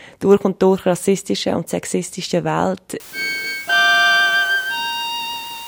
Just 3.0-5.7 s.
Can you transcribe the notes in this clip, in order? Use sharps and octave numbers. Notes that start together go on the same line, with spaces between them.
G6 C#7
F5 D6 G6
A#5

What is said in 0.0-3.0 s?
durch und durch rassistischen und sexistischen Welt.